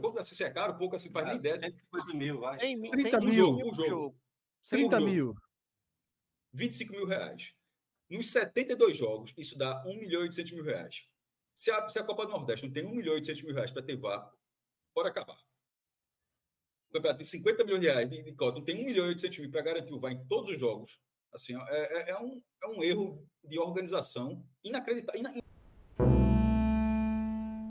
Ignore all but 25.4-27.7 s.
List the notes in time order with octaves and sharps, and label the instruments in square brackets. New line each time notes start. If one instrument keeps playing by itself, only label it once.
[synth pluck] C2 B2 [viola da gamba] A3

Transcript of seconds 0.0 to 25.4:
Quanto se é caro, pouco assim, faz nem ideia. 150 mil, vai. 30 mil. Um jogo. 30 mil. 25 mil reais. Nos 72 jogos, isso dá 1 milhão e 800 mil reais. Se a, se a Copa do Nordeste não tem 1 milhão e 800 mil reais para ter VAR, pode acabar. O campeonato tem 50 milhões de reais de, de cota, tem 1 milhão e 800 mil para garantir o VAR em todos os jogos. Assim, é, é, é, um, é um erro de organização inacreditável,